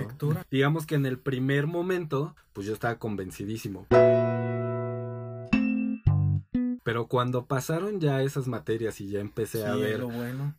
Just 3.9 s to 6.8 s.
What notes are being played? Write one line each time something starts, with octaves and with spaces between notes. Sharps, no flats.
A#2 F#4 B4 E5
A3 C4 E7
G2 D3
B3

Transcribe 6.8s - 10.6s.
Pero cuando pasaron ya esas materias y ya empecé Sí, a ver bueno.